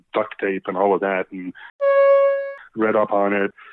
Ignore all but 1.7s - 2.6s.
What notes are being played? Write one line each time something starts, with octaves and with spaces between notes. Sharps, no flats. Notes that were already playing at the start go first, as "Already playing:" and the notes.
C#5